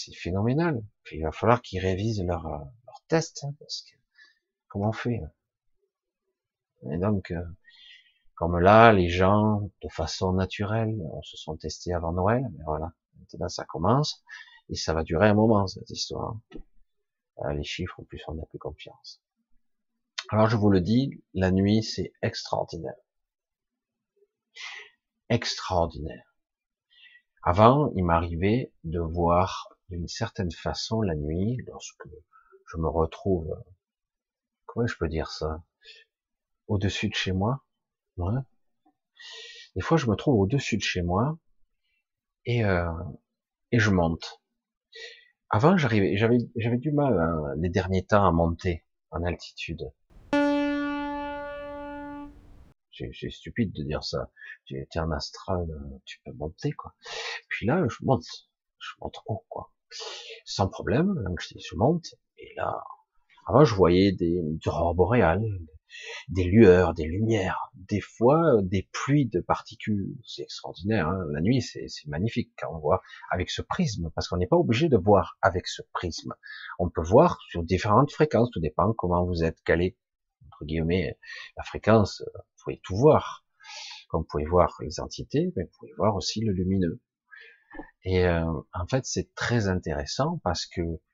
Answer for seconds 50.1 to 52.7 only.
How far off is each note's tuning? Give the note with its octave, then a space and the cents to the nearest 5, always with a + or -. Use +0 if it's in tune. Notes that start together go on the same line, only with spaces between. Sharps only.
D4 -35